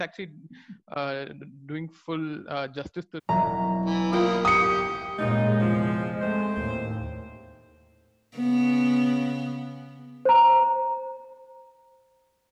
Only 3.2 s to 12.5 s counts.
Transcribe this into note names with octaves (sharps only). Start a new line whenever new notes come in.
E1 F#3 E5 A#5
E3
A#3 E4 F4 A#4 G5 D#6
G4 D#6 C#7
F#2 A#2 G3 G#3 B3 D#4
E2 C3 F3
A3 C4 C5
D#2 A2
C#3 B3
C5 A#5